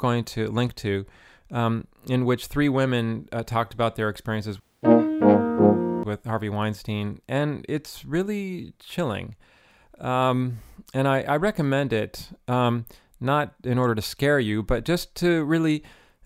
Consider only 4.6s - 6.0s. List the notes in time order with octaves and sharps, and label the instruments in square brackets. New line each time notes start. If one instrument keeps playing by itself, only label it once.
[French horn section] A#2 [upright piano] D#4
[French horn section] G#2 [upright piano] A#3
[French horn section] G#2 [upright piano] F3